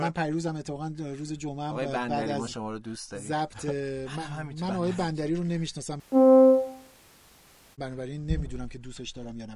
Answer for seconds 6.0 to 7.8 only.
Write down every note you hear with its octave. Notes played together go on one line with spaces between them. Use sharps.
C4